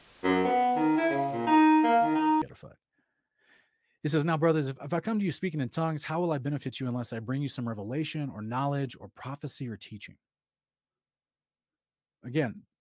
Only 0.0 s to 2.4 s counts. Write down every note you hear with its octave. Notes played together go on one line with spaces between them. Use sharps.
F#2
B3
D#3
E4
C#3
A#2
D#4
A#3
D#3
D#4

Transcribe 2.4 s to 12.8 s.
edified. He says, Now, brothers, if, if I come to you speaking in tongues, how will I benefit you unless I bring you some revelation or knowledge or prophecy or teaching? Again,